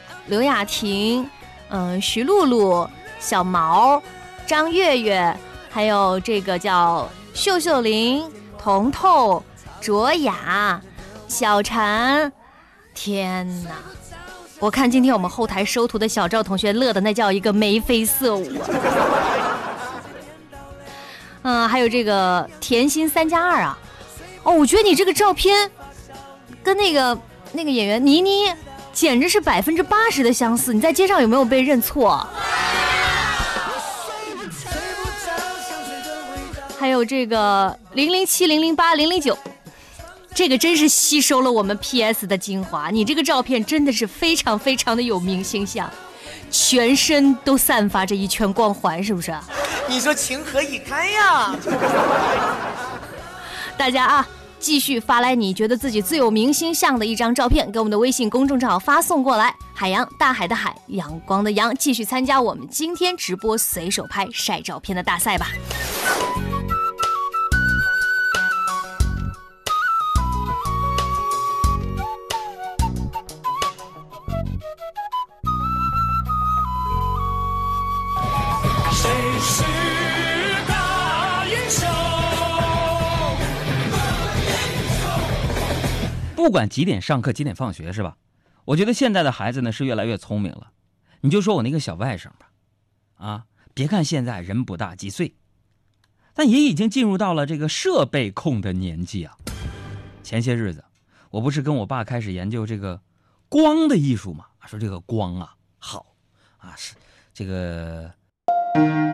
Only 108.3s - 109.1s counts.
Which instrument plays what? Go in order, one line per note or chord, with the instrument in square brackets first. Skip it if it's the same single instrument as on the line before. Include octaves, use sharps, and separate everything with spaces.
[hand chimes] F5
[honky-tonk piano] D#3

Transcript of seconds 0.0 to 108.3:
刘雅婷，嗯，徐露露、小毛、张月月，还有这个叫秀秀玲、彤彤、卓雅、小婵。天哪！我看今天我们后台收图的小赵同学乐的那叫一个眉飞色舞。嗯，还有这个甜心三加二啊，哦，我觉得你这个照片跟那个那个演员倪妮简直是百分之八十的相似。你在街上有没有被认错？还有这个零零七零零八零零九，这个真是吸收了我们 PS 的精华。你这个照片真的是非常非常的有明星相，全身都散发着一圈光环，是不是？你说情何以堪呀！大家啊，继续发来你觉得自己最有明星相的一张照片，给我们的微信公众账号发送过来。海洋，大海的海，阳光的阳，继续参加我们今天直播随手拍晒照片的大赛吧。不管几点上课，几点放学，是吧？我觉得现在的孩子呢是越来越聪明了。你就说我那个小外甥吧，啊，别看现在人不大几岁，但也已经进入到了这个设备控的年纪啊。前些日子，我不是跟我爸开始研究这个光的艺术嘛？说这个光啊好啊，是这个